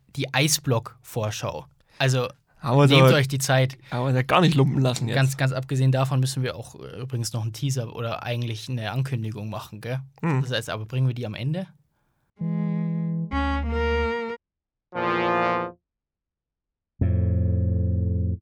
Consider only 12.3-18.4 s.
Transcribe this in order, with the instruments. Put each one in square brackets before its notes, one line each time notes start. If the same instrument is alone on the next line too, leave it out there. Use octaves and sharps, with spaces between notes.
[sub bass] E3 [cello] G#3
[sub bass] D2 [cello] C#4
[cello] A#3 A#4
[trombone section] E2 A#2 F3
[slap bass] F2 A2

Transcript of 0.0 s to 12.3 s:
die Eisblock-Vorschau. Also Aber nehmt da, euch die Zeit. aber da gar nicht lumpen lassen jetzt. Ganz, ganz abgesehen davon müssen wir auch äh, übrigens noch einen Teaser oder eigentlich eine Ankündigung machen, gell? Hm. Das heißt, aber bringen wir die am Ende?